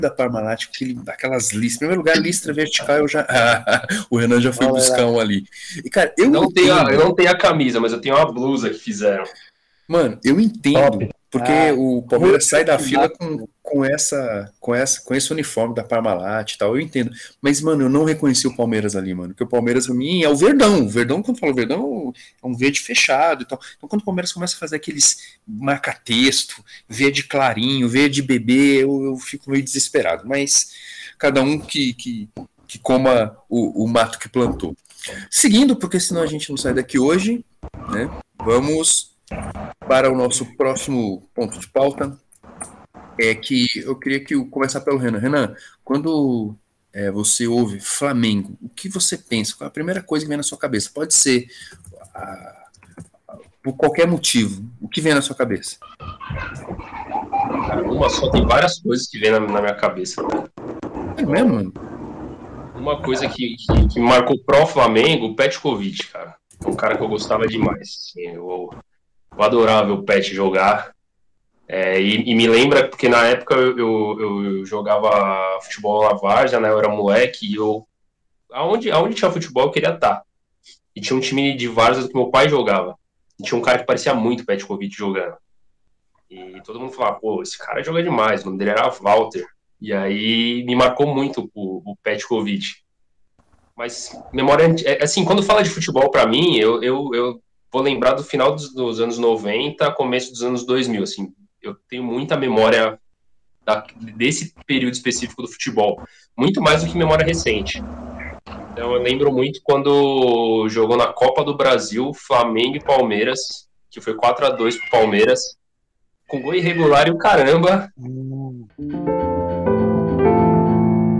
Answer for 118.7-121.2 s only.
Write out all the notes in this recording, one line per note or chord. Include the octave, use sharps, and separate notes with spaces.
D3
F3
F3 A4 C5
F2
F2
F3
A2 G4 B4
F3
E3
F2
G4
A2 F4 A4
E3
E3
A2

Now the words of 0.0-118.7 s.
da Parmalat, aquele, aquelas listras. Em primeiro lugar, listra vertical, eu já. o Renan já foi buscar um ali. E, cara, eu não tenho, a, eu não tenho a camisa, mas eu tenho uma blusa que fizeram. Mano, eu entendo. Top. Porque ah, o Palmeiras sai da fila com, com, essa, com, essa, com esse uniforme da Parmalat e tal, eu entendo. Mas, mano, eu não reconheci o Palmeiras ali, mano. Porque o Palmeiras, pra mim, é o Verdão. O Verdão, quando fala Verdão, é um verde fechado e tal. Então, quando o Palmeiras começa a fazer aqueles marca-texto, verde clarinho, verde bebê, eu, eu fico meio desesperado. Mas cada um que, que, que coma o, o mato que plantou. Seguindo, porque senão a gente não sai daqui hoje, né? Vamos para o nosso próximo ponto de pauta, é que eu queria que eu começar pelo Renan. Renan, quando é, você ouve Flamengo, o que você pensa? Qual é a primeira coisa que vem na sua cabeça? Pode ser a, a, por qualquer motivo. O que vem na sua cabeça? uma só, tem várias coisas que vem na, na minha cabeça. É mesmo, mano? Uma coisa que, que, que marcou pro Flamengo, o Petkovic, cara. É um cara que eu gostava demais. Assim, eu, eu adorava ver o Pet jogar. É, e, e, me lembra, porque na época eu, eu, eu jogava futebol na Várzea, né? Eu era moleque e eu. Aonde, aonde tinha futebol eu queria estar. E tinha um time de Várzea que meu pai jogava. E tinha um cara que parecia muito Petkovic jogando. E todo mundo falava, pô, esse cara joga demais, o nome dele era Walter. E aí me marcou muito o, o Petkovic. Mas memória, é, assim, quando fala de futebol para mim, eu, eu, eu vou lembrar do final dos, dos, anos 90, começo dos anos 2000, assim. Eu tenho muita memória da, desse período específico do futebol, muito mais do que memória recente. Então eu lembro muito quando jogou na Copa do Brasil, Flamengo e Palmeiras, que foi 4 a 2 pro Palmeiras, com gol irregular e o caramba. Hum.